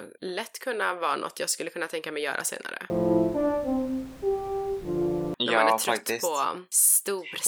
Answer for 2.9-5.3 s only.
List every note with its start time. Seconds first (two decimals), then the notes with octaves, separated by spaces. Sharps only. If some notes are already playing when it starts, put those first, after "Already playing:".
Already playing: A2 F3
3.04 E4
3.34 D4
3.64 C4
4.23 G4
4.83 G2 D3 F3 F4